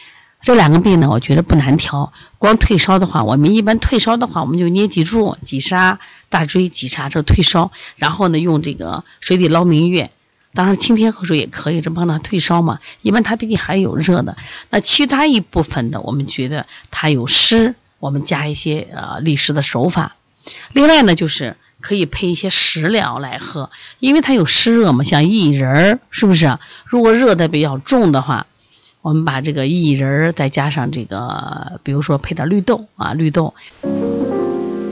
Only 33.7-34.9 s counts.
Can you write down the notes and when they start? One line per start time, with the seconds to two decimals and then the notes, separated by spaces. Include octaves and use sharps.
33.83 G#2 F3 C#4
34.01 A#3
34.21 C4
34.31 G4
34.38 F4